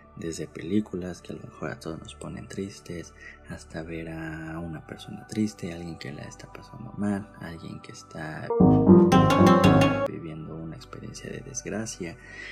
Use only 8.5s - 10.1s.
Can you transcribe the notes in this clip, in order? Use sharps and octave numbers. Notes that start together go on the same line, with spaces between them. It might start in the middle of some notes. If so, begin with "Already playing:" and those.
Already playing: A#3
G#1
G2 F3
G#1 C4
C#4
G2 F3
C4
G#1 C#4
C#4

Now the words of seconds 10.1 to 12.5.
viviendo una experiencia de desgracia